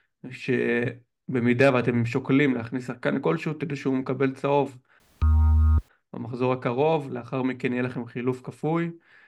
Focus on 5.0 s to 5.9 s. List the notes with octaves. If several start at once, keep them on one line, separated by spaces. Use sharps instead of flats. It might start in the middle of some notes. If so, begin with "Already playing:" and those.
D#2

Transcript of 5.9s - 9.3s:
במחזור הקרוב, לאחר מכן יהיה לכם חילוף כפוי.